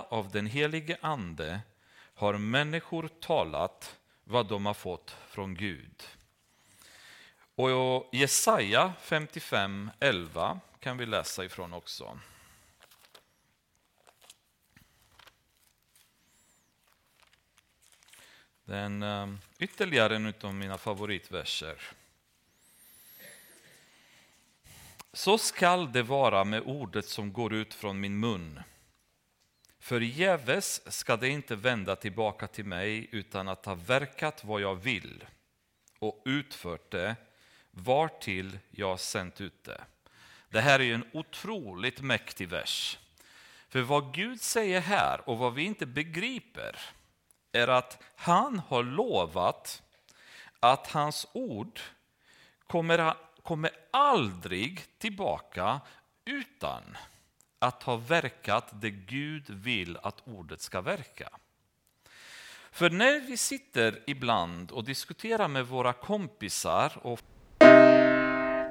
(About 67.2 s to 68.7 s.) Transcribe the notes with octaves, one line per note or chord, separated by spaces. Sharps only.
C3 D#4